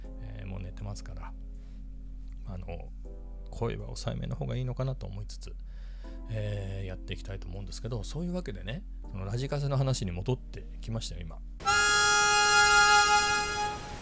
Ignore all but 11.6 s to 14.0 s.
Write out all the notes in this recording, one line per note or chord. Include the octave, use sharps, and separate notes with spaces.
G#4 G#5 F6